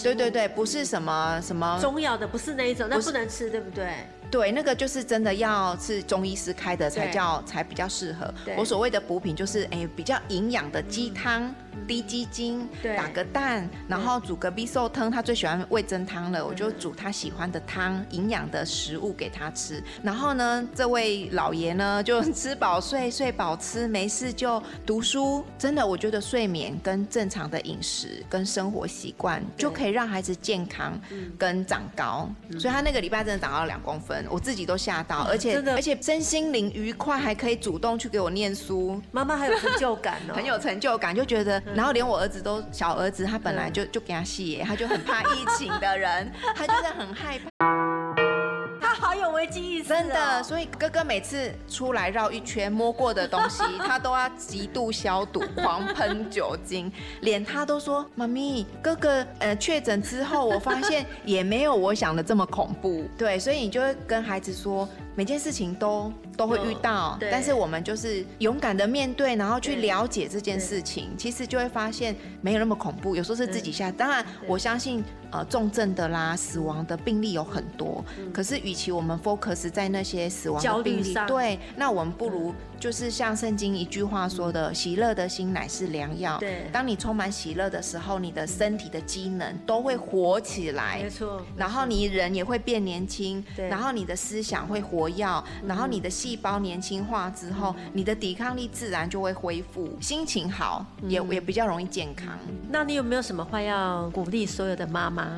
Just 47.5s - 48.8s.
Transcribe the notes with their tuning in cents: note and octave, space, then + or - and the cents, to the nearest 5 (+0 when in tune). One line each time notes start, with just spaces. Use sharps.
E3 +0 F#4 +0
F3 -40 A#4 +0 D#5 +0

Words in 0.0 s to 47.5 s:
对对对，不是什么什么中药的，不是那一种，那不能吃，对不对？对，那个就是真的要是中医师开的才叫才比较适合。我所谓的补品就是哎比较营养的鸡汤。嗯滴鸡精，打个蛋，然后煮个味噌汤。他最喜欢味增汤了，我就煮他喜欢的汤，营养的食物给他吃。然后呢，这位老爷呢，就吃饱睡，睡饱吃，没事就读书。真的，我觉得睡眠跟正常的饮食跟生活习惯，就可以让孩子健康跟长高。所以他那个礼拜真的长到了两公分，我自己都吓到，而且而且身心灵愉快，还可以主动去给我念书。妈妈还有成就感哦， 很有成就感，就觉得。然后连我儿子都小儿子，他本来就就给他戏耶，他就很怕疫情的人，他就是很害怕。